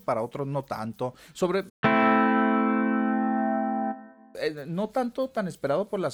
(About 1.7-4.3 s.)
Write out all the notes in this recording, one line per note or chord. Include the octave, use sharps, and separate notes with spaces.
A3 C4 E4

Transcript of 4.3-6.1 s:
eh, no tanto tan esperado por las